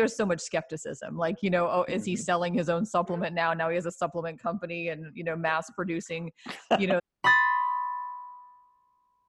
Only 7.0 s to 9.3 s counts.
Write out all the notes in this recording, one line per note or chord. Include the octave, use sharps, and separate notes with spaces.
B5 C6 D#6 A6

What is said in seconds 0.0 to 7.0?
there's so much skepticism. Like, you know, oh, is he mm-hmm. selling his own supplement now? Now he has a supplement company and you know, mass producing, you know,